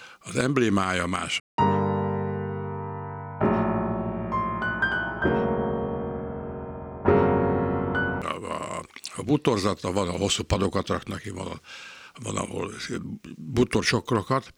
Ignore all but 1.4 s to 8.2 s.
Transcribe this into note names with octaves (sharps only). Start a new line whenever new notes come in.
G2 D3 G3 A#3 A#5
A#1 A2 F#3
C6
F#6
G6
F#6
E1 D2 C#3 F#3 A#3 G6
G1 F2 C#3 F#3 A#3
F#6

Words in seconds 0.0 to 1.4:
az emblémája, más